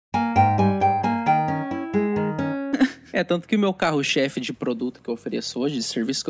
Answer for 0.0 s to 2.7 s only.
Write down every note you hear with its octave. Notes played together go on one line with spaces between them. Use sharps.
A#3 G#5
G#2 G5
G3 G#5
G#2 G5
A#3 G#5
D#3 G5
C#4
E4
G#3
D#3
C#4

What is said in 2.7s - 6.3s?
é, tanto que o meu carro-chefe de produto que eu ofereço hoje, de serviço que